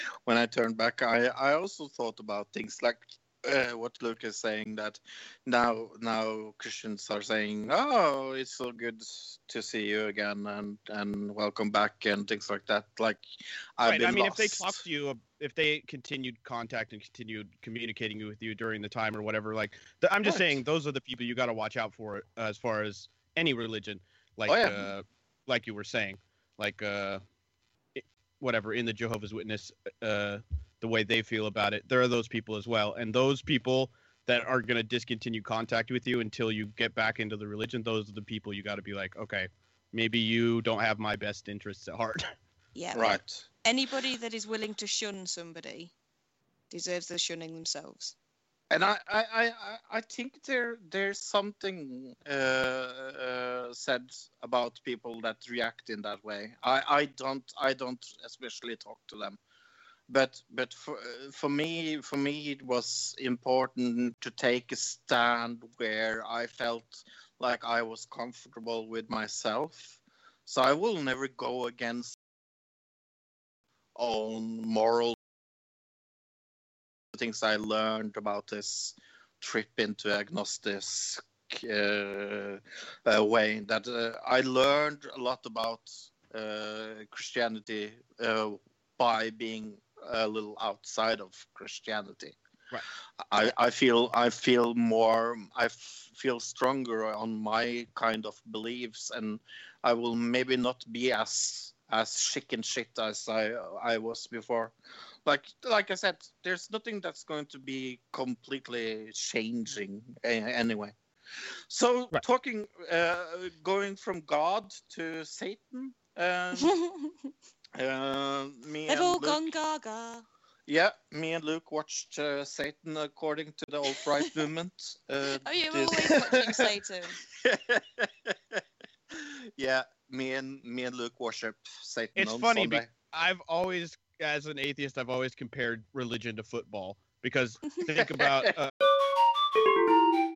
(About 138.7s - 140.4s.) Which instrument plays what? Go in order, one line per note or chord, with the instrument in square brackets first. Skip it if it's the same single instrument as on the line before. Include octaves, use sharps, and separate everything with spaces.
[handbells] C#5 [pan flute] D6
[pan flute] C#6
A#5
D6
[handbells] A4 [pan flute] C#6
[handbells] G4
F4
[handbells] E4 [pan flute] A#5
[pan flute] G5